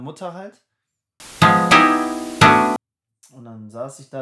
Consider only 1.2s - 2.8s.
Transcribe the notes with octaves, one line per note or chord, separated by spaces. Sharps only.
F3 G#3 B3
B3 D#4 E4 G4 F#5 G#5
A3 B3 C#4 D4 F#4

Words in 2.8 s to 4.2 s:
Und dann saß ich da,